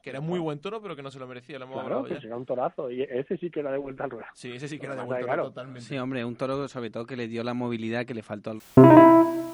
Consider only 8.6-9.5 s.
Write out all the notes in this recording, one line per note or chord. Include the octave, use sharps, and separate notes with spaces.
C3
E4
D#4
E4